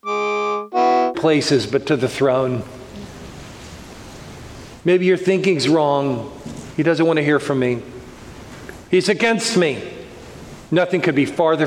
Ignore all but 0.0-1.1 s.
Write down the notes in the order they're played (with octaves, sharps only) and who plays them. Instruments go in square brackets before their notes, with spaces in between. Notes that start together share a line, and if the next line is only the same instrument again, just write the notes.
[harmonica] G#3 D6
B3 E4 F#4